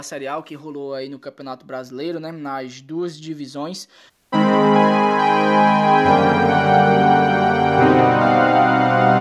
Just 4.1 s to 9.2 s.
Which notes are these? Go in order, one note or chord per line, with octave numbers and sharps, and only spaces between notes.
D#3 G#3 C4 B5
G#5
G5
F#2 D3 G3 A#3 G5
F#5
B2 G3 C4 D#4
F5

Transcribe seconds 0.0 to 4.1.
Série A, que rolou aí no Campeonato Brasileiro, né, nas duas divisões.